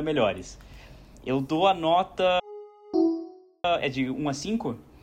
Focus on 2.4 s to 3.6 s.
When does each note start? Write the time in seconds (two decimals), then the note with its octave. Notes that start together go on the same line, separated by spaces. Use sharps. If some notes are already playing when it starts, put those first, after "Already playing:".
Already playing: G#4
2.94 E4 F#4